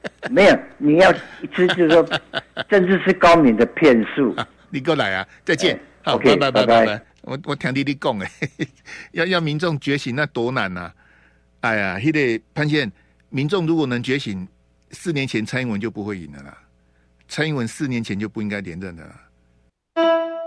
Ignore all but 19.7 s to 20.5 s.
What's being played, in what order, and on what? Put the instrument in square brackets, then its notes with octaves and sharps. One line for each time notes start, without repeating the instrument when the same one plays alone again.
[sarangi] E4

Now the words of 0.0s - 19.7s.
没有，你要其实就是说，政治是高明的骗术。你过来啊！再见。好，拜拜拜拜。我我听弟弟讲哎，要要民众觉醒，那多难呐！哎呀，迄个潘先，民众如果能觉醒，四年前蔡英文就不会赢了啦。蔡英文四年前就不应该连任的啦。